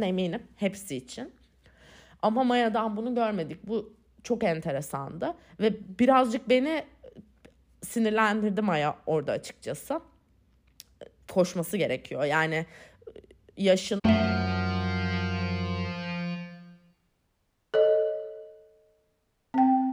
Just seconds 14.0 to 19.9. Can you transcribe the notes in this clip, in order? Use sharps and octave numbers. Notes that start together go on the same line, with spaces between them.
F#2 F3 A3 E5
A4 C#5 D#5
C4 G5